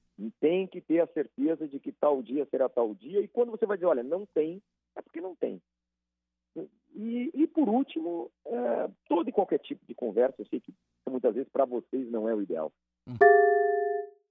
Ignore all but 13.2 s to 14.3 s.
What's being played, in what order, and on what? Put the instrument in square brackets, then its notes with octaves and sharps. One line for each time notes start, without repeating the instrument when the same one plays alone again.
[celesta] G4 G#4 F5 A6